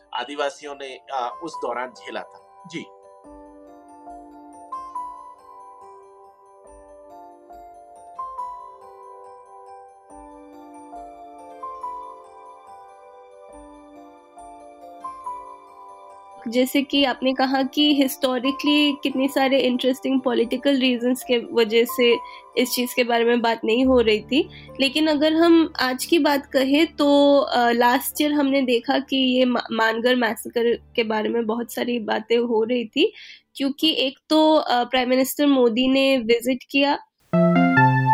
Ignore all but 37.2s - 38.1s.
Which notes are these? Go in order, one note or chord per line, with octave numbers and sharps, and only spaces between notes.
F3 E5
C4 F5
C3 A5